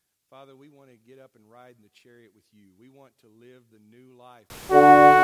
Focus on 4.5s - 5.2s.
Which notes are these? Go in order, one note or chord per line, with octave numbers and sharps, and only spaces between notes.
D3 F#4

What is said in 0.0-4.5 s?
Father, we want to get up and ride in the chariot with you. We want to live the new life.